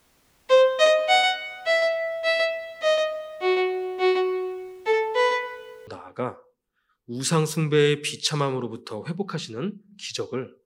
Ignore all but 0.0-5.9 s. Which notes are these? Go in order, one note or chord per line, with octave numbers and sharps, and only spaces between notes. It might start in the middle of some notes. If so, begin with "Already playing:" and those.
C5
D#5
F#5
E5
E5
D#5
F#4
F#4
A4
B4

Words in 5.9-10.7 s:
나아가 우상숭배의 비참함으로부터 회복하시는 기적을